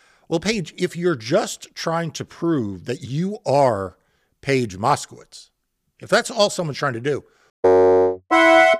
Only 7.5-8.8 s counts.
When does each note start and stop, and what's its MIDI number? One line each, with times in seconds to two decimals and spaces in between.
7.64 8.09 42
8.32 8.59 64
8.32 8.73 76
8.32 8.73 78
8.32 8.73 84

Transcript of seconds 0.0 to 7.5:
Well, Paige, if you're just trying to prove that you are Paige Moskowitz, if that's all someone's trying to do,